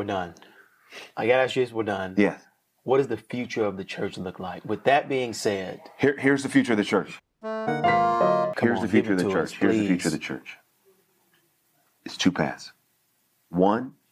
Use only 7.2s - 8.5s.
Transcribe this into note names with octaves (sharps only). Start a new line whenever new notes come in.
A3
D3 A#3 D#4 F#5
G#1 A#3 F4 B4 F5 B6
D3 F#3 D4 D#5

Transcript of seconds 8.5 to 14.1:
Come here's on, the future of the to church. us, here's the please. future of the church. It's two paths. One,